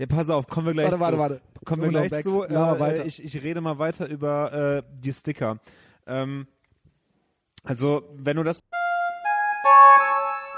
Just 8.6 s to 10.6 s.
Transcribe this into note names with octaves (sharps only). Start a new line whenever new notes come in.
F5
G#5
C#5 G#5 A5 C#6
E6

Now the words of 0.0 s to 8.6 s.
pass auf, kommen wir gleich Warte, zu. warte, warte. Kommen wir gleich Back- zu. Äh, weiter. Ich, ich rede mal weiter über äh, die Sticker. Ähm, also, wenn du das